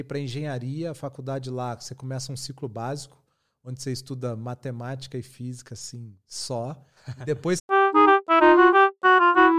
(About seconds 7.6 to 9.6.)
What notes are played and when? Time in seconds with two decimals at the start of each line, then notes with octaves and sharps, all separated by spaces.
7.71 G4
7.94 D#4 G#4
8.07 G4
8.29 E4
8.41 D#4 F4
8.58 F#4
8.74 G4
9.04 F#4
9.20 F4
9.36 E4 F#4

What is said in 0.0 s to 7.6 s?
para engenharia, a faculdade lá, você começa um ciclo básico, onde você estuda matemática e física, assim, só. depois